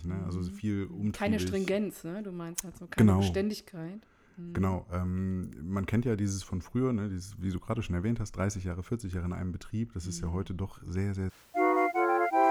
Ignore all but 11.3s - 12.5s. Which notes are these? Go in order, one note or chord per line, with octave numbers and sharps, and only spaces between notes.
D#4 F#4 B4 F5
F5
F4 A4 C#5 F#5
G5
F5
E4 G4 C5 G5